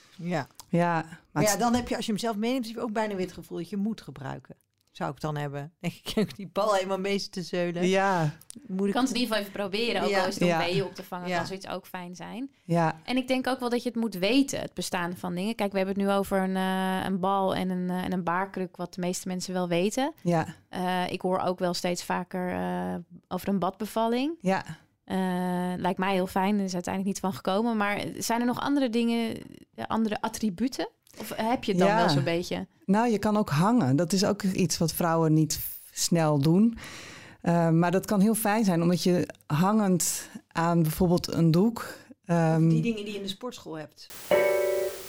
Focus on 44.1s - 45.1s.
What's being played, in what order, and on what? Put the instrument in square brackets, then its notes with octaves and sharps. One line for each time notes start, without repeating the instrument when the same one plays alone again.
[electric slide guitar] F#4 G4 A4 B4 C#5 D5